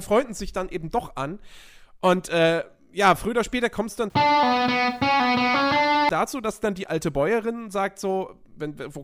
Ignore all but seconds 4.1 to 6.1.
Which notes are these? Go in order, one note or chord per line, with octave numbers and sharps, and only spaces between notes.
D4
B3
B3
C#4
B3
B3
C#4
D4